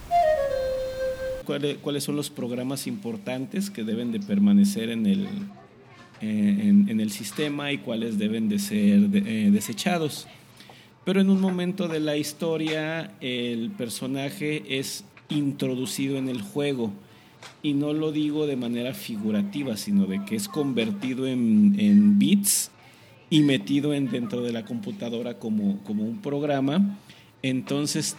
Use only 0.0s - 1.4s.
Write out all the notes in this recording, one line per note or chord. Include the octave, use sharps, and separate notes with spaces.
F5
D#5
C#5
C5